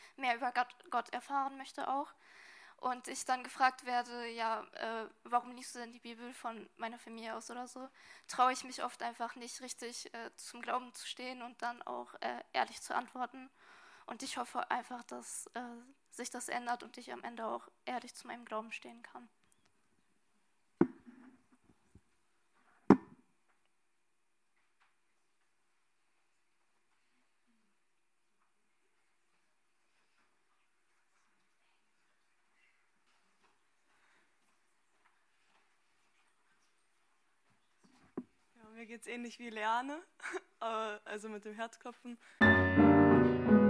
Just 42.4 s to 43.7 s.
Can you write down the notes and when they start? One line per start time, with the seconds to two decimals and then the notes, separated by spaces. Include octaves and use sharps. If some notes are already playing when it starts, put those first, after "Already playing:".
42.41 F#2 A6
42.76 D3 G3 A#3 D4
43.11 B2
43.46 G#3 B3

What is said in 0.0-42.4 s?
mehr über Gott, erfahren möchte auch. Und ich dann gefragt werde, ja, äh, warum liest du denn die Bibel von meiner Familie aus oder so, traue ich mich oft einfach nicht richtig äh, zum Glauben zu stehen und dann auch äh, ehrlich zu antworten. Und ich hoffe einfach, dass äh, sich das ändert und ich am Ende auch ehrlich zu meinem Glauben stehen kann. mir geht es ähnlich wie Leane, also mit dem Herzklopfen